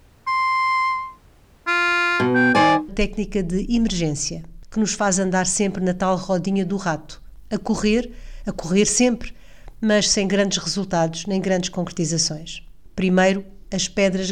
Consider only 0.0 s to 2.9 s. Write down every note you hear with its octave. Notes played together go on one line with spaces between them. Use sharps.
C6
F4
B2
G5
D#3 C5 D5 G#5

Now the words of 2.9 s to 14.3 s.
técnica de emergência que nos faz andar sempre na tal rodinha do rato, a correr, a correr sempre, mas sem grandes resultados nem grandes concretizações. Primeiro, as pedras